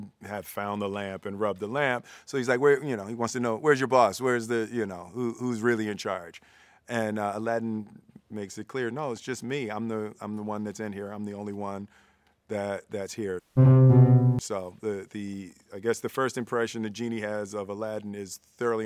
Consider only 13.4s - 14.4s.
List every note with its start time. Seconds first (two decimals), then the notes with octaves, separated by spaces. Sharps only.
13.57 C3
13.90 B2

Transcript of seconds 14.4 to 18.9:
So the the I guess the first impression the genie has of Aladdin is thoroughly